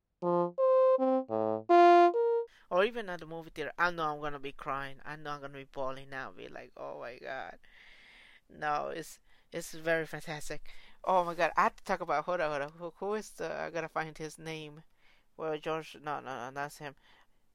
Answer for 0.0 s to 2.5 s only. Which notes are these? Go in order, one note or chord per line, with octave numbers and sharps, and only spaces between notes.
F3
C5
C4
A2
F4
A#4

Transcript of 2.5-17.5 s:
or even at the movie theater, I know I'm gonna be crying. I know I'm gonna be bawling now. Be like, oh my god. No, it's it's very fantastic. Oh my god, I have to talk about hold on, hold on. Who, who is the? I gotta find his name. Well, George. No, no, no, that's him.